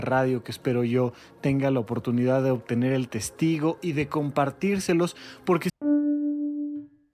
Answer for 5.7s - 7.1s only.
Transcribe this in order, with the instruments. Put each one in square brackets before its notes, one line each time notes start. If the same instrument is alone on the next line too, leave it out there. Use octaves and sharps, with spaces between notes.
[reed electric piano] D4